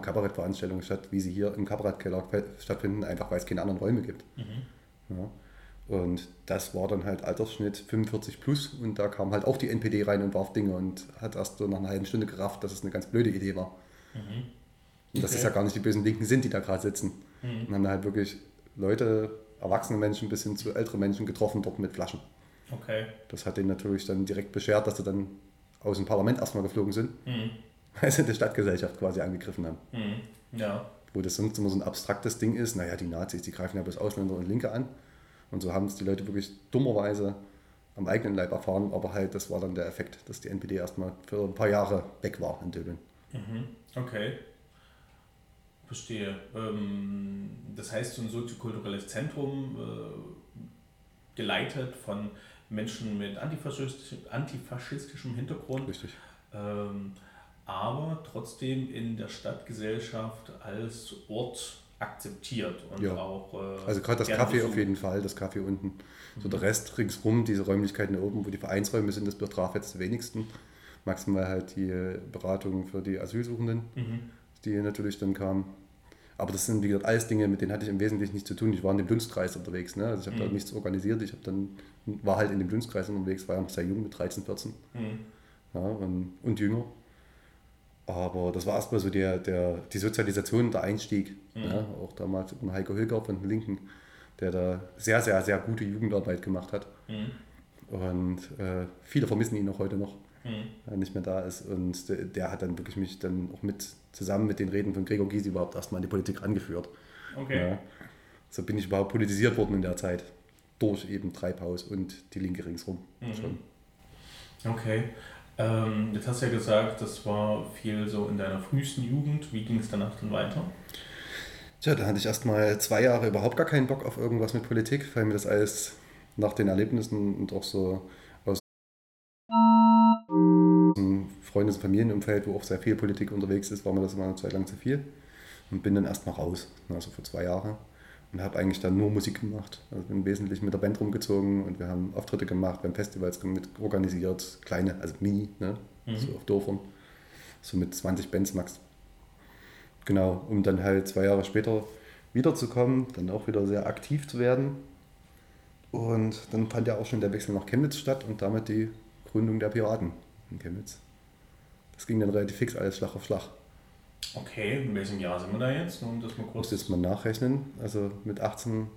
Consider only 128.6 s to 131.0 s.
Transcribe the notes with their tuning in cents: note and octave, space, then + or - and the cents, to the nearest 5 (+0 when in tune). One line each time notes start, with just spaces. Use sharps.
A3 +30 A#5 +0 E6 +0
F3 +0 D#4 +0 G4 +0